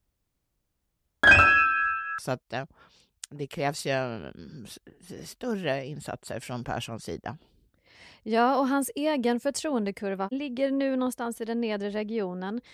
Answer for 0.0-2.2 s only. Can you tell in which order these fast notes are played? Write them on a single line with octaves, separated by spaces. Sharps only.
G#6 G6 D#7 E7 E6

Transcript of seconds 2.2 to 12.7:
Så att uh, det krävs ju mm, större insatser från Perssons sida. Ja, och hans egen förtroendekurva ligger nu någonstans i den nedre regionen.